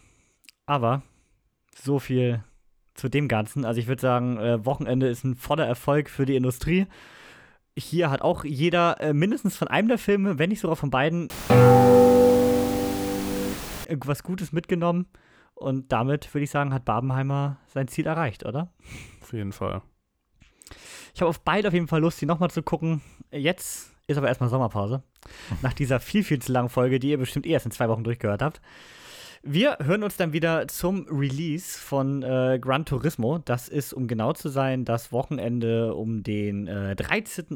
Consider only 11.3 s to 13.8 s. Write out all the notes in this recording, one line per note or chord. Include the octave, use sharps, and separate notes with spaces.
G2 B2 B3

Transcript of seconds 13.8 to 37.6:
irgendwas Gutes mitgenommen. Und damit würde ich sagen, hat Barbenheimer sein Ziel erreicht, oder? Auf jeden Fall. Ich habe auf beide auf jeden Fall Lust, die nochmal zu gucken. Jetzt ist aber erstmal Sommerpause. Nach dieser viel, viel zu langen Folge, die ihr bestimmt eh erst in zwei Wochen durchgehört habt. Wir hören uns dann wieder zum Release von äh, Gran Turismo. Das ist, um genau zu sein, das Wochenende um den äh, 13.